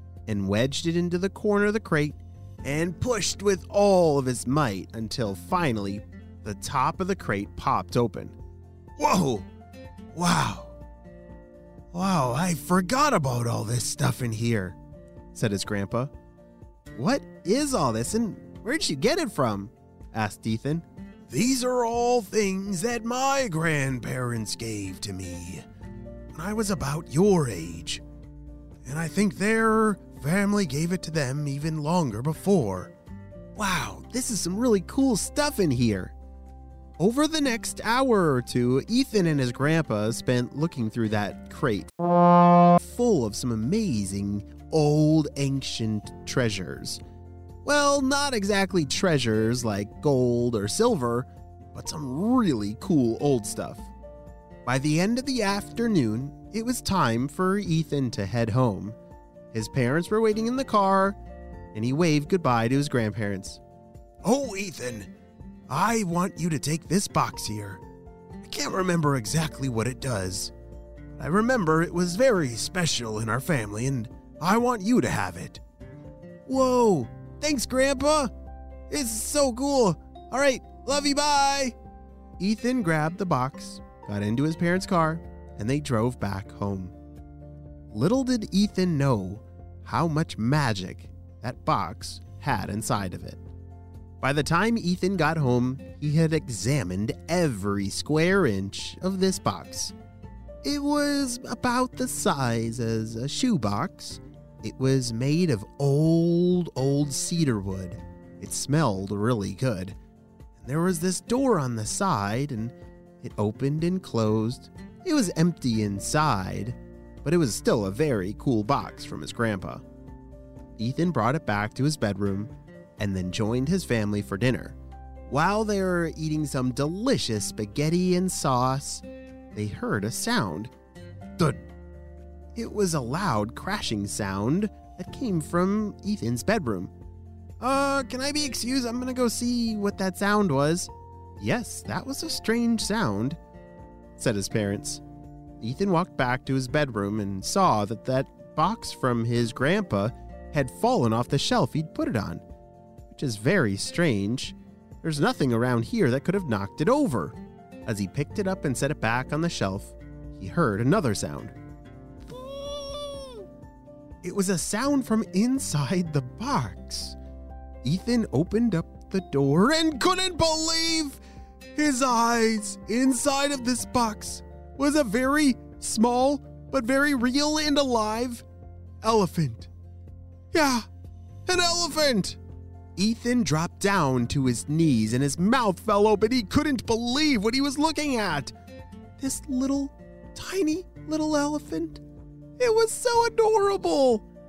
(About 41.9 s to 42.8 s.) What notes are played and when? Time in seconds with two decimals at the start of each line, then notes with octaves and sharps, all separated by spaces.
42.01 F3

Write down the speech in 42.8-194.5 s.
full of some amazing old ancient treasures. Well, not exactly treasures like gold or silver but some really cool old stuff. By the end of the afternoon, it was time for Ethan to head home. His parents were waiting in the car, and he waved goodbye to his grandparents. Oh, Ethan, I want you to take this box here. I can't remember exactly what it does. I remember it was very special in our family, and I want you to have it. Whoa, thanks, Grandpa. It's so cool. All right, Love you, bye! Ethan grabbed the box, got into his parents' car, and they drove back home. Little did Ethan know how much magic that box had inside of it. By the time Ethan got home, he had examined every square inch of this box. It was about the size as a shoebox. It was made of old, old cedar wood. It smelled really good. There was this door on the side, and it opened and closed. It was empty inside, but it was still a very cool box from his grandpa. Ethan brought it back to his bedroom and then joined his family for dinner. While they were eating some delicious spaghetti and sauce, they heard a sound. Thud! It was a loud crashing sound that came from Ethan's bedroom. Uh, can I be excused? I'm gonna go see what that sound was. Yes, that was a strange sound, said his parents. Ethan walked back to his bedroom and saw that that box from his grandpa had fallen off the shelf he'd put it on, which is very strange. There's nothing around here that could have knocked it over. As he picked it up and set it back on the shelf, he heard another sound. it was a sound from inside the box. Ethan opened up the door and couldn't believe his eyes. Inside of this box was a very small but very real and alive elephant. Yeah, an elephant! Ethan dropped down to his knees and his mouth fell open. He couldn't believe what he was looking at. This little, tiny little elephant. It was so adorable.